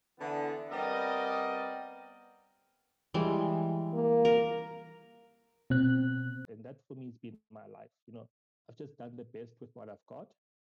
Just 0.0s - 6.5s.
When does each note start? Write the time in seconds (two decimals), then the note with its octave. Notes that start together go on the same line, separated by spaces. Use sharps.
0.19 D3 E3 B3
0.71 G3 B3 C4 A#4 D5 D#5
3.14 E3 G3 G#3
3.93 A#3
4.25 A#4
5.70 B2 C4 F#6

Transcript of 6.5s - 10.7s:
And that for me has been my life. You know, I've just done the best with what I've got.